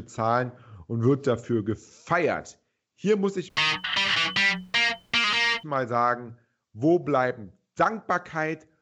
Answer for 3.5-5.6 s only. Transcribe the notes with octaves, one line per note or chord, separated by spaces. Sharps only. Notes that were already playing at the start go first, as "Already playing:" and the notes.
D#3
G3
E3
G3
A#3
A#3
G#3
A#3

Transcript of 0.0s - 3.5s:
Zahlen und wird dafür gefeiert. Hier muss ich